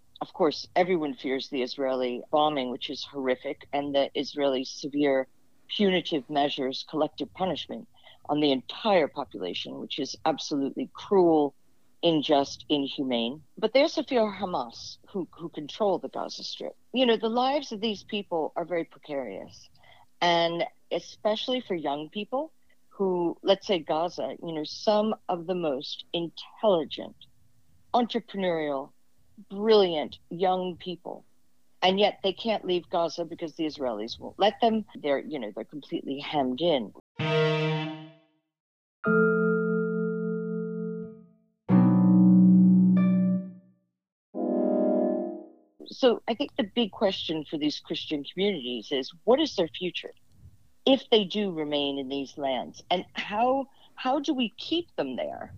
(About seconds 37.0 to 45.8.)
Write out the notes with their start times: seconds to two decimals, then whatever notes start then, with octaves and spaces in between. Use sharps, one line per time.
37.21 D#3 A#4 E5
39.04 F3 A3 A4 E5 D#6 F6
41.69 B2 F#3 B3 C4 D4 D#4
42.97 D5
44.35 G3 G#3 B3 D#4 F4